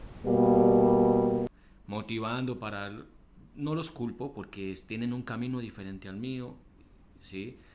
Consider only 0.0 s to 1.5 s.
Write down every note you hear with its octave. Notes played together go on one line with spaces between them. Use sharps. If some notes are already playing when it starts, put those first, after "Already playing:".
B2 G3 A#3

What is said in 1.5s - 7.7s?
motivando para... No los culpo porque tienen un camino diferente al mío, ¿sí?